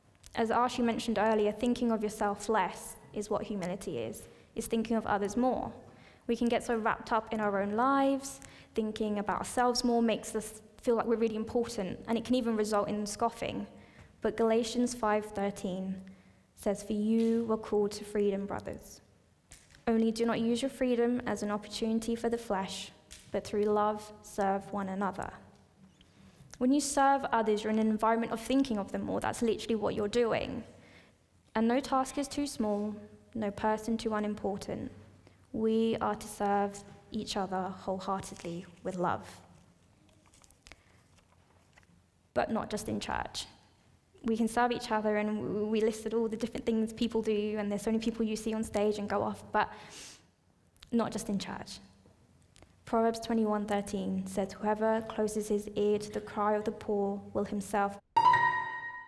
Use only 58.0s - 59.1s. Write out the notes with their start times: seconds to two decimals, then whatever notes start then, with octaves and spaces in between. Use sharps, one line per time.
58.17 A#5
58.25 B5
58.33 A#6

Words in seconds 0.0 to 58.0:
As Archie mentioned earlier, thinking of yourself less is what humility is, is thinking of others more. We can get so wrapped up in our own lives, thinking about ourselves more makes us feel like we're really important, and it can even result in scoffing. But Galatians 5:13 says, "For you were called to freedom, brothers. Only do not use your freedom as an opportunity for the flesh, but through love serve one another." When you serve others, you're in an environment of thinking of them more. That's literally what you're doing. And no task is too small, no person too unimportant. We are to serve each other wholeheartedly with love. But not just in church. We can serve each other, and we listed all the different things people do, and there's so many people you see on stage and go off, but not just in church. Proverbs 21:13 says, "Whoever closes his ear to the cry of the poor will himself